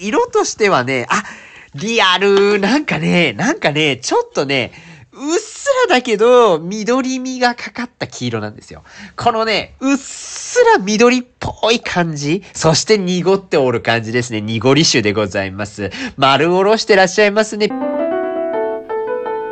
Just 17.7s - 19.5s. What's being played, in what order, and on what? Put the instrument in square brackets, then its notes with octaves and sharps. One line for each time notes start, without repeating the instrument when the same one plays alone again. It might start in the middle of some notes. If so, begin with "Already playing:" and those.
Already playing: [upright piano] B3 C4
D4
D4
E4
F#4
E4
E4
A4
A4
B4
A4